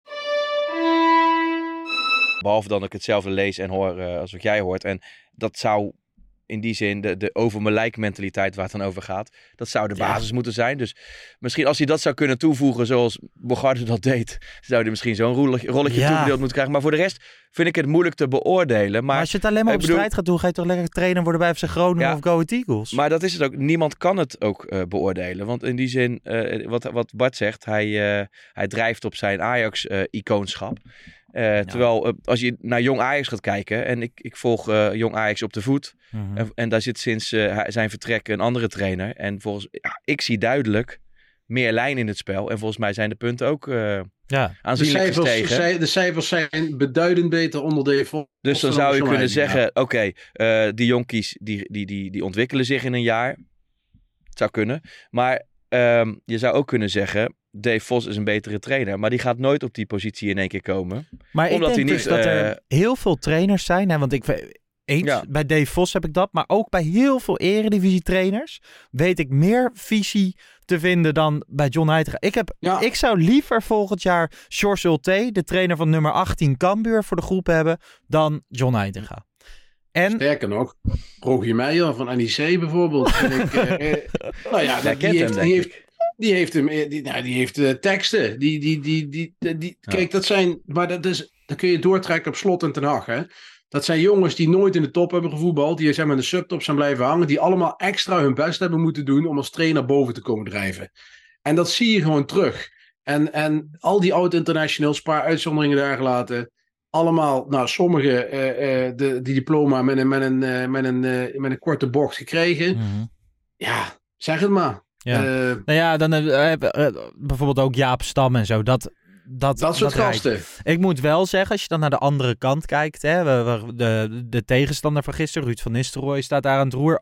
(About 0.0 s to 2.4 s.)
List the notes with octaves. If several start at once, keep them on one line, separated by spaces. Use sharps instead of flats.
D5
E4
E6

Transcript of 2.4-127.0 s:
Behalve dan ik hetzelfde lees en hoor eh, als wat jij hoort. En dat zou in die zin, de, de over mijn lijk mentaliteit waar het dan over gaat. Dat zou de Ja. basis moeten zijn. Dus misschien als hij dat zou kunnen toevoegen zoals Bogarde dat deed. Zou hij misschien zo'n rolletje, rolletje Ja. toebedeeld moeten krijgen. Maar voor de rest vind ik het moeilijk te beoordelen. Maar, Maar, als je het alleen maar op bedoel- strijd gaat doen, ga je toch lekker trainer worden bij FC Groningen Ja. of Go Ahead Eagles? Maar dat is het ook. Niemand kan het ook eh, beoordelen. Want in die zin, eh, wat, wat Bart zegt, hij, eh, hij drijft op zijn Ajax-icoonschap. Terwijl eh, als je naar Jong Ajax gaat kijken, en ik, ik volg eh, Jong Ajax op de voet. Mhm. En, en daar zit sinds eh, zijn vertrek een andere trainer. En volgens, ja, ik zie duidelijk meer lijn in het spel. En volgens mij zijn de punten ook uh, ja. De aanzienlijk cijfers, gestegen. zij- de cijfers zijn beduidend beter onder de. Dus dan dan zou je kunnen zeggen, oké, eh, die jonkies die, die, die, die ontwikkelen zich in een jaar. Het zou kunnen. Maar ehm, je zou ook kunnen zeggen, Dave Vos is een betere trainer. Maar die gaat nooit op die positie in één keer komen. Maar Omdat ik denk hij dus niet, dat eh, er heel veel trainers zijn. Hè, want ik eens, Ja. bij Dave Vos heb ik dat. Maar ook bij heel veel eredivisie trainers weet ik meer visie te vinden dan bij John Heitinga. Ik, heb, Ja. ik zou liever volgend jaar George Ulte, de trainer van nummer 18 Cambuur, voor de groep hebben dan John Heitinga. En Sterker nog, Rogier Meijer van NEC bijvoorbeeld. ik, eh, eh, nou ja, die, hem, heeft, die, heeft, die heeft hem, eh, die, nou, die heeft teksten. Die, die, die, die, die, Ja. Kijk, dat zijn, maar dat is, dan kun je doortrekken op Slot en Ten Hag, hè. Dat zijn jongens die nooit in de top hebben gevoetbald. Die zijn met de subtop zijn blijven hangen. Die allemaal extra hun best hebben moeten doen om als trainer boven te komen drijven. En dat zie je gewoon terug. En, en al die oud-internationals, paar uitzonderingen daar gelaten. Allemaal, nou, sommigen eh, eh, de, die diploma met een, met, een, eh, met, een, met een korte bocht gekregen. Mhm. Ja, zeg het maar. Ja. Nou ja, dan bijvoorbeeld ook Jaap Stam en zo. Dat, dat, dat soort gasten. Ik moet wel zeggen, als je dan naar de andere kant kijkt, hè, we- we- de, de tegenstander van gisteren, Ruud van Nistelrooy, staat daar aan het roer.